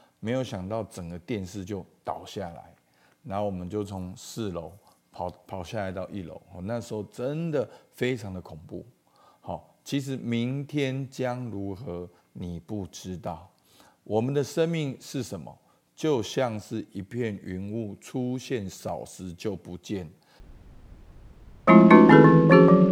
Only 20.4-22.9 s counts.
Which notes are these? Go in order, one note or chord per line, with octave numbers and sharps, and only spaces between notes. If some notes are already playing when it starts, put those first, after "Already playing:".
F3 G#3 A3 C4 E4 F4
A3 C#4 D#4 F4 F#4 B4
D#3 C4 E4 G#4 A4 B4
E3
F3 C#4 F#4 G#4
F#3